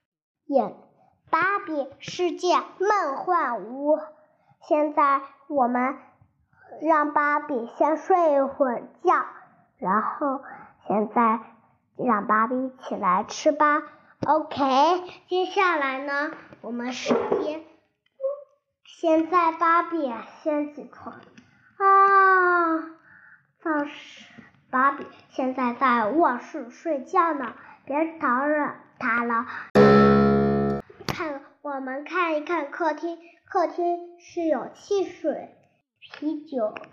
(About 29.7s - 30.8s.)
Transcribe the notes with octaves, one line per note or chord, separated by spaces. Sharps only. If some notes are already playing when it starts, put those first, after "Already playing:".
C#2